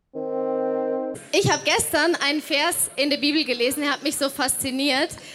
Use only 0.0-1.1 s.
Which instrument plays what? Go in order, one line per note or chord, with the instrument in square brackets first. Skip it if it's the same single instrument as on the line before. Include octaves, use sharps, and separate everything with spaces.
[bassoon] D#3 [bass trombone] C4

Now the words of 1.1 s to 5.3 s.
ich habe gestern einen Vers in der Bibel gelesen, der hat mich so fasziniert.